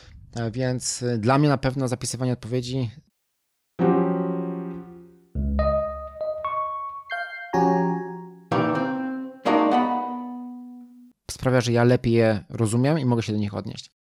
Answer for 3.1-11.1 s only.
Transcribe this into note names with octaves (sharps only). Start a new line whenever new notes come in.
F3 F#3 C#4 F#4 G4
C#2
D#5
D#5
C#6
F5 G6 C7
F3 C#4 F#4 G4 G#5 A#5
A#2 D#3 E3 G4
C4
G3 G#3 A#3 D4 D#4 F#4
B3 F#5 B5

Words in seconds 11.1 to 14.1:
sprawia, że ja lepiej je rozumiem i mogę się do nich odnieść.